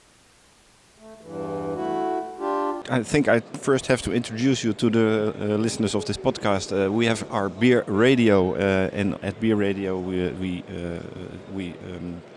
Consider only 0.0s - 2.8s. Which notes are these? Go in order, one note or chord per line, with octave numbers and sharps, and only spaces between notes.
A3
E2 G2 E3
A3 E4 F#4
D4 F4 G4